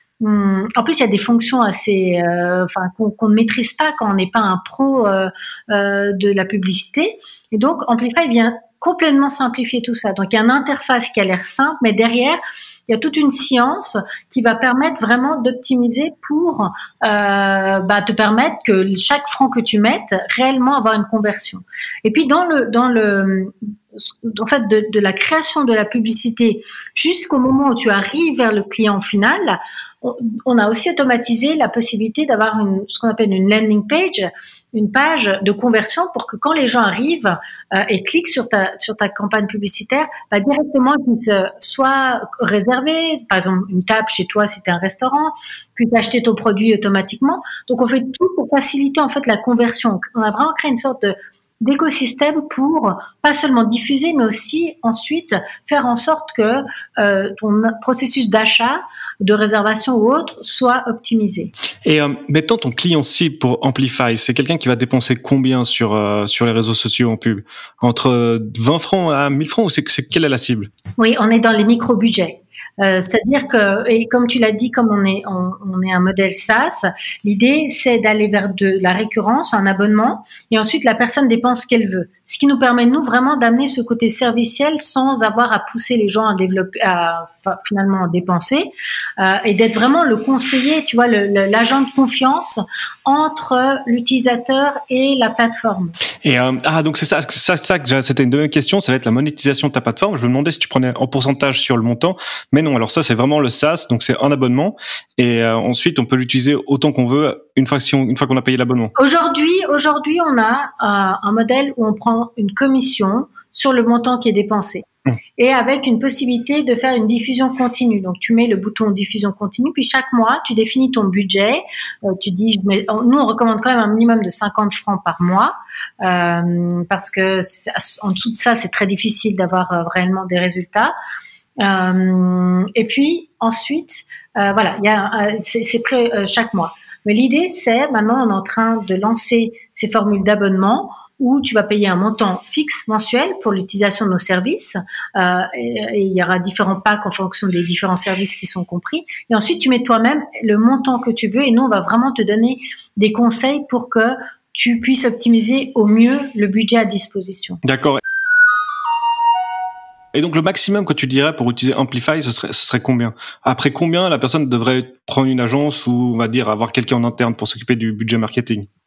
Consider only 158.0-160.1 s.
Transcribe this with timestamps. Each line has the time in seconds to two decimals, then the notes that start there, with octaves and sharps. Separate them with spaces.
158.04 G6
158.25 F#6
158.46 D#6
158.68 D6
158.84 A#5
159.01 A#5
159.17 A#5
159.33 F#5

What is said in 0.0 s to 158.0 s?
Hum, en plus, il y a des fonctions assez, euh, enfin, qu'on ne maîtrise pas quand on n'est pas un pro euh, euh, de la publicité. Et donc, Amplify vient complètement simplifier tout ça. Donc, il y a une interface qui a l'air simple, mais derrière, il y a toute une science qui va permettre vraiment d'optimiser pour bah, te permettre que chaque franc que tu mettes réellement avoir une conversion. Et puis dans le dans le en fait, de, la création de la publicité jusqu'au moment où tu arrives vers le client final, on, a aussi automatisé la possibilité d'avoir ce qu'on appelle une landing page, une page de conversion pour que quand les gens arrivent euh, et cliquent sur ta sur ta campagne publicitaire, bah, directement ils puissent soit réserver, par exemple une table chez toi si tu un restaurant, puissent acheter ton produit automatiquement. Donc on fait tout pour faciliter en fait la conversion. On a vraiment créé une sorte de d'écosystème pour pas seulement diffuser, mais aussi ensuite faire en sorte que euh, ton processus d'achat, de réservation ou autre soit optimisé. Et euh, mettons ton client cible pour Amplify, c'est quelqu'un qui va dépenser combien sur euh, sur les réseaux sociaux en pub? Entre 20 francs à 1000 francs ou c'est quelle est la cible? Oui, on est dans les micro-budgets. Euh, c'est-à-dire que, et comme tu l'as dit, comme on est, on, est un modèle SaaS, l'idée c'est d'aller vers de la récurrence, un abonnement, et ensuite la personne dépense ce qu'elle veut. Ce qui nous permet nous vraiment d'amener ce côté serviciel sans avoir à pousser les gens à développer, à finalement dépenser, euh, et d'être vraiment le conseiller, tu vois, l'agent de confiance entre l'utilisateur et la plateforme. Et euh, ah donc c'est ça, ça, ça c'était une deuxième question, ça va être la monétisation de ta plateforme. Je me demandais si tu prenais en pourcentage sur le montant, mais non. Alors ça c'est vraiment le SaaS, donc c'est un abonnement et euh, ensuite on peut l'utiliser autant qu'on veut une fois une fois qu'on a payé l'abonnement. Aujourd'hui, aujourd'hui on a un modèle où on prend une commission sur le montant qui est dépensé. Mmh. Et avec une possibilité de faire une diffusion continue. Donc, tu mets le bouton diffusion continue, puis chaque mois, tu définis ton budget. Euh, tu dis, nous, on recommande quand même un minimum de 50 francs par mois, euh, parce que en dessous de ça, c'est très difficile d'avoir euh, réellement des résultats. Et puis ensuite, voilà, c'est prêt chaque mois. Mais l'idée, c'est maintenant, on est en train de lancer ces formules d'abonnement où tu vas payer un montant fixe mensuel pour l'utilisation de nos services. Euh, et, il y aura différents packs en fonction des différents services qui sont compris. Et ensuite, tu mets toi-même le montant que tu veux et nous, on va vraiment te donner des conseils pour que tu puisses optimiser au mieux le budget à disposition. D'accord.